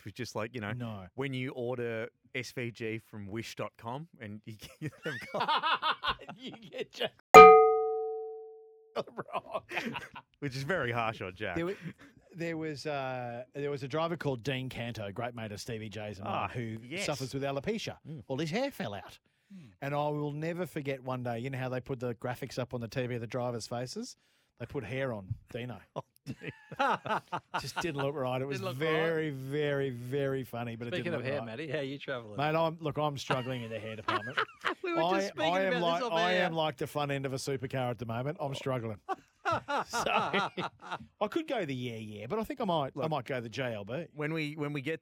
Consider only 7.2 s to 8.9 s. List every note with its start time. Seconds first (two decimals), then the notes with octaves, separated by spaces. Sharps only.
7.34 A4 F#5